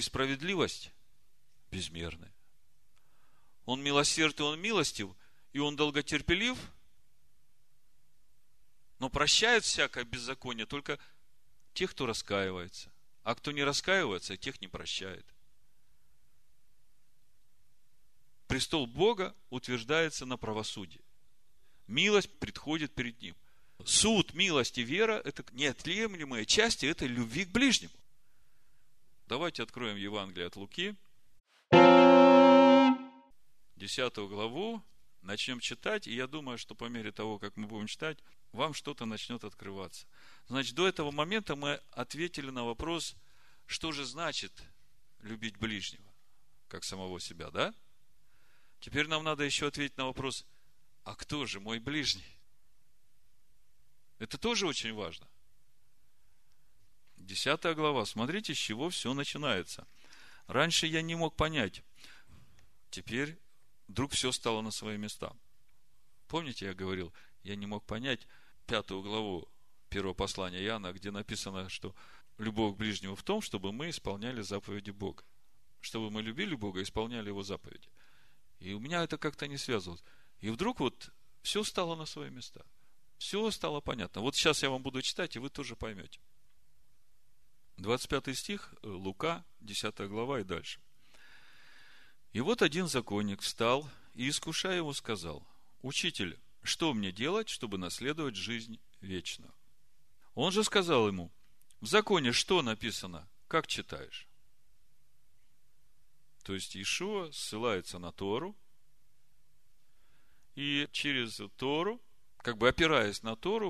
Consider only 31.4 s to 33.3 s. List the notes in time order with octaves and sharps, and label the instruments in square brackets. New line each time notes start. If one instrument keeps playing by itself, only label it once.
[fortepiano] F3 [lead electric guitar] C4 [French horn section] C#5 [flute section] G#5 A#5 E6